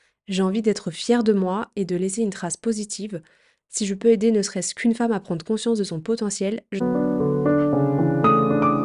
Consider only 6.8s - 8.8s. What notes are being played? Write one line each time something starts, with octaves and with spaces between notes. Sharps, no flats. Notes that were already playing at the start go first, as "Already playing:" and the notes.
Already playing: D3 F#3 B3
D4
D3
D4
C#3
E3
A3 D#6
D4
D6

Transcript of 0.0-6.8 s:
J'ai envie d'être fière de moi et de laisser une trace positive. Si je peux aider ne serait-ce qu'une femme à prendre conscience de son potentiel, je